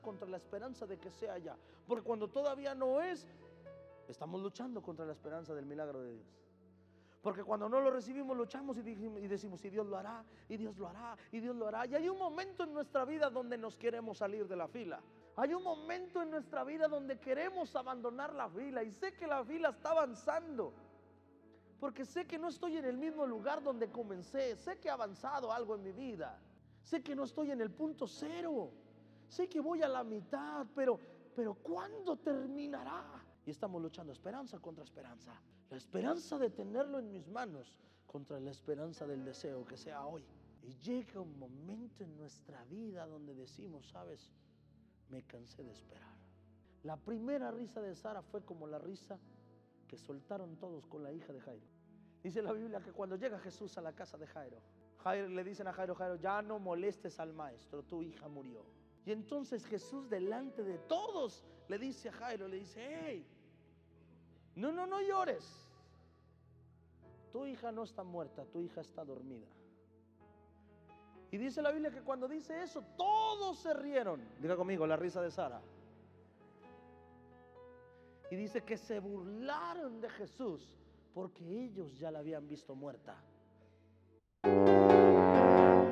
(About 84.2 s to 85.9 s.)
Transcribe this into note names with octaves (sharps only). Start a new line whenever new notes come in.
G2 F#4 G#4
F4 G4
F#4 G#4
F#2
A#3 C4
A#3 C4